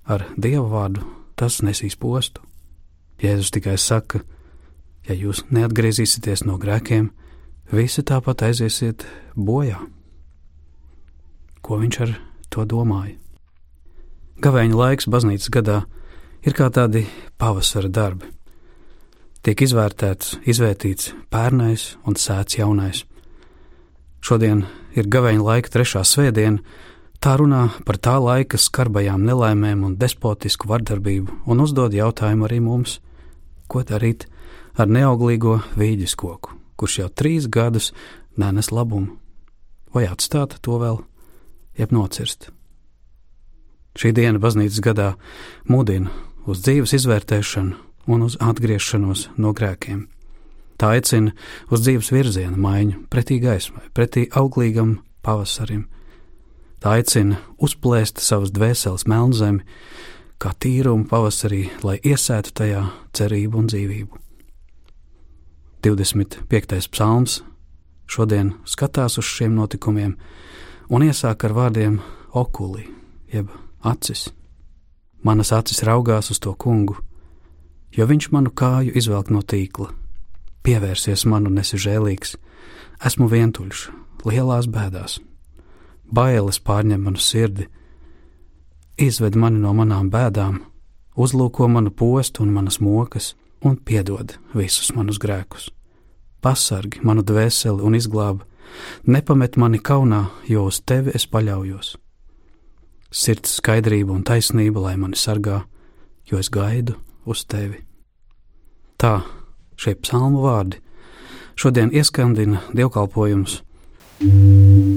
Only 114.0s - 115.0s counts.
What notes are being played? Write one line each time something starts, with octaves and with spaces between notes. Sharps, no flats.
G2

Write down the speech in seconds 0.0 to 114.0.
ar dievu vārdu, tas nesīs postu. Jēzus tikai saka, ja jūs neatgriezīsieties no grēkiem, visi tāpat aiziesiet bojā. Ko viņš ar to domāja? Gavēņa laiks baznīcas gadā ir kā tādi pavasara darbi. Tiek izvērtēts, izvērtīts pērnais un sēts jaunais. Šodien ir gaveņa laika trešā svētdiena, tā runā par tā laika skarbajām nelaimēm un despotisku vardarbību, un uzdod jautājumu arī mums, ko darīt ar neauglīgo vīģes koku, kurš jau trīs gadus nenes labumu, vai atstāt to vēl, jeb nocirst. Šī diena baznīcas gadā mudina uz dzīves izvērtēšanu un uz atgriešanos no grēkiem. Tā aicina uz dzīves virziena maiņu, pretī gaismai, pretī auglīgam pavasarim. Tā aicina uzplēst savas dvēseles melnzemi, kā tīrumu pavasarī, lai iesētu tajā cerību un dzīvību. 25. psalms šodien skatās uz šiem notikumiem un iesāk ar vārdiem okuli, jeb acis. Manas acis raugās uz to kungu, jo viņš manu kāju izvelk no tīkla. Pievērsies man un esi žēlīgs, esmu vientuļš, lielās bēdās. Bailes pārņem manu sirdi, izved mani no manām bēdām, uzlūko manu postu un manas mokas, un piedod visus manus grēkus. Pasargi manu dvēseli un izglābi, nepamet mani kaunā, jo uz tevi es paļaujos. Sirds skaidrība un taisnība, lai mani sargā, jo es gaidu uz tevi. Tā šie psalmu vārdi šodien ieskandina dievkalpojums,